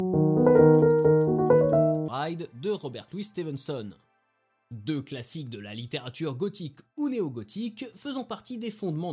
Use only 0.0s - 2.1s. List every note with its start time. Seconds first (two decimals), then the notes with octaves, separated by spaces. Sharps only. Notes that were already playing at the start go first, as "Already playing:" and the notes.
Already playing: F#3
0.13 D#3
0.36 B3 A#4
0.46 B4
0.55 D#3 A#4
0.82 D#3 A#4
1.05 D#3 A#4
1.27 A#3 F#4
1.38 F#4
1.49 D#3 B4
1.61 C#5
1.72 D#3 E5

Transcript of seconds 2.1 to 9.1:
Hyde de Robert Louis Stevenson. Deux classiques de la littérature gothique ou néo-gothique faisant partie des fondements